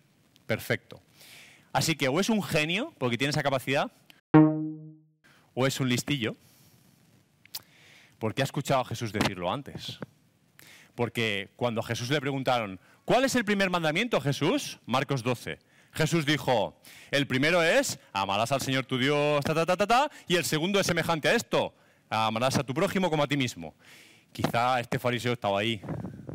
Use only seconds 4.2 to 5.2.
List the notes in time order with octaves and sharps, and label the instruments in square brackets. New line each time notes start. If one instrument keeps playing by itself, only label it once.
[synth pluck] D#3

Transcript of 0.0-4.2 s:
Perfecto. Así que o es un genio, porque tiene esa capacidad,